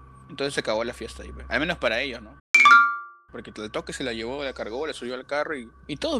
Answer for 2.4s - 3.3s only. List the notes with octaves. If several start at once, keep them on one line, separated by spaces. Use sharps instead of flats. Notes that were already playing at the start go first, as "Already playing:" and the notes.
D7
C#7
D6
F6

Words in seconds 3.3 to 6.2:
Porque el toque se la llevó, la cargó, la subió al carro y, y todos